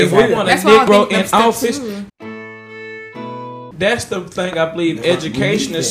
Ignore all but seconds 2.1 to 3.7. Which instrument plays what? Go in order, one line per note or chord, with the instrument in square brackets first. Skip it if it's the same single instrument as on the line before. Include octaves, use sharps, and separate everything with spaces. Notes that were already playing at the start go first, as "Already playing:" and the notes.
[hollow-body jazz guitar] A2 A3 E4 [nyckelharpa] A4
[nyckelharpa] A4
[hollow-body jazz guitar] B2 A3 E4 [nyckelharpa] B4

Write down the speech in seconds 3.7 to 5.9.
that's the thing I believe That's why we education is that.